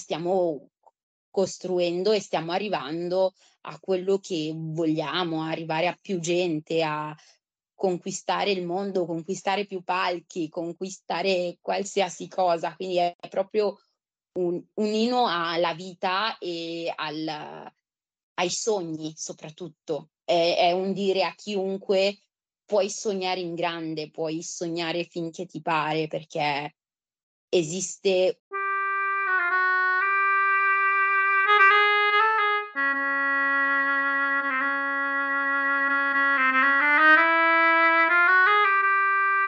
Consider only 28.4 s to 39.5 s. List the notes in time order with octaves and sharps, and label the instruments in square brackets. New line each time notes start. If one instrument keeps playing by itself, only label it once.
[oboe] G4
F#4
F4
F#4
G4
G#4
G4
G#4
G#4
A4
G#4
C#4
C#4
C#4
C4
C#4
C#4
C#4
C4
C4
C#4
D4
D#4
E4
F4
F#4
G#4
G4
G4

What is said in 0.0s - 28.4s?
stiamo costruendo e stiamo arrivando a quello che vogliamo, arrivare a più gente, a conquistare il mondo, conquistare più palchi, conquistare qualsiasi cosa. Quindi è proprio un, un inno alla vita e al- ai sogni soprattutto. È, è un dire a chiunque puoi sognare in grande, puoi sognare finché ti pare, perché esiste